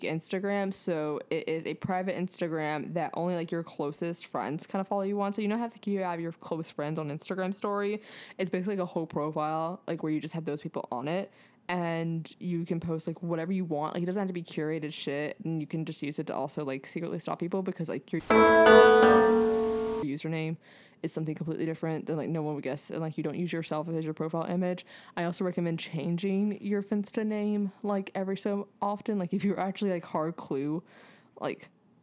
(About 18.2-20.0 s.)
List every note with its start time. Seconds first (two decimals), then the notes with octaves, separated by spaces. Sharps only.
18.30 A3 E4
18.66 A3 B3
19.02 G3 A#3